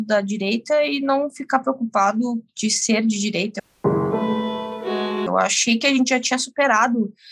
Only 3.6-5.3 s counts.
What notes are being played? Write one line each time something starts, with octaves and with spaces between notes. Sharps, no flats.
F#1 G#3
A3 B4
G#3 F#4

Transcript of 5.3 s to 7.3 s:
Eu achei que a gente já tinha superado